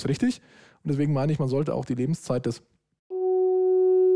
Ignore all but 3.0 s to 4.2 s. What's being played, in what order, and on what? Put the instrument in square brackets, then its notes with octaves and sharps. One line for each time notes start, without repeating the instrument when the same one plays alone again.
[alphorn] F#4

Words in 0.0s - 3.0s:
Das ist richtig. Und deswegen meine ich, man sollte auch die Lebenszeit des,